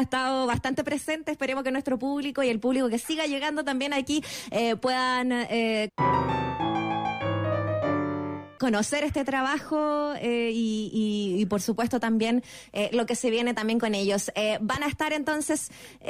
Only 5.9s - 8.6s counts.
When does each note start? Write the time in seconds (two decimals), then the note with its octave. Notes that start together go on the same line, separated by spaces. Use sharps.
5.98 E2 C3 D#3 F#3 B5
6.13 A#5
6.29 A5
6.60 A2 E3 G#5
6.75 G5
6.90 G#5
7.05 G5
7.21 G#2 E3 C#5
7.44 D#5
7.52 D5
7.67 D#5
7.82 G2 D3 F#3 D5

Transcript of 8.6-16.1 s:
conocer este trabajo eh, y, por supuesto también lo que se viene también con ellos. Van a estar entonces